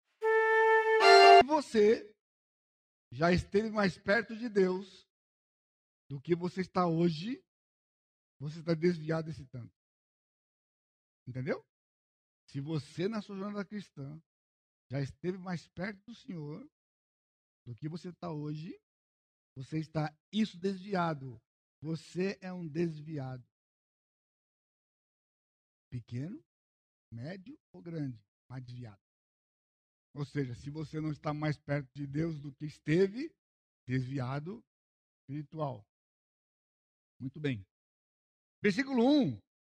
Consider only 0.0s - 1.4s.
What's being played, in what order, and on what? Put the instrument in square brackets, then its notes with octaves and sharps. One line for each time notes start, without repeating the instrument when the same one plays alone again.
[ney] A4
[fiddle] G4 F5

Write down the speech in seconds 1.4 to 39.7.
você já esteve mais perto de Deus do que você está hoje, você está desviado desse tanto. Entendeu? Se você, na sua jornada cristã, já esteve mais perto do Senhor do que você está hoje, você está isso desviado. Você é um desviado. Pequeno, médio ou grande, mas desviado. Ou seja, se você não está mais perto de Deus do que esteve, desviado espiritual. Muito bem. Versículo 1.